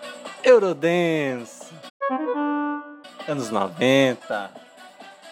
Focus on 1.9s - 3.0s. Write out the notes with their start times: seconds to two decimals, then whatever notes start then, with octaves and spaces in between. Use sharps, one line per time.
2.02 C#5
2.10 C4
2.18 D#4
2.26 B4
2.34 D4